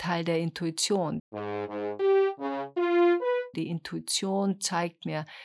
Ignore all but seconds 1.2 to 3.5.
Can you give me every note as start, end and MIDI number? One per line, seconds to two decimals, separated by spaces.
1.33 1.66 44
1.68 1.91 44
1.99 2.30 67
2.39 2.64 49
2.77 3.15 65
3.21 3.42 71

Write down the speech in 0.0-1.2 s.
Teil der Intuition.